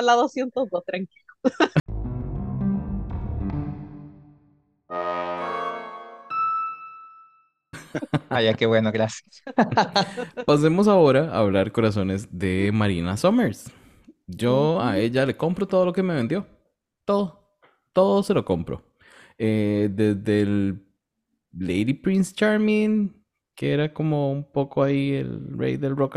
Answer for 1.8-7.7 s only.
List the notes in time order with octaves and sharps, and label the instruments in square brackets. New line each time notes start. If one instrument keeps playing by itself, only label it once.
[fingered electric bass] G#1
B2
F#1
C2
G3
D2
G#1
E1
D1
G2
D3
[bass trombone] F2 [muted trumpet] D#5
[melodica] A3 A#3 C#5 [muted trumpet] C#6
[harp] E6